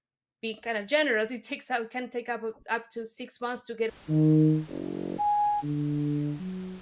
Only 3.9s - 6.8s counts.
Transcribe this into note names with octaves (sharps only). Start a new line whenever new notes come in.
D#3
F#1
G#5
D3
F#3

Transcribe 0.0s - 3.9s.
Being kind of generous, it takes can take up up to six months to get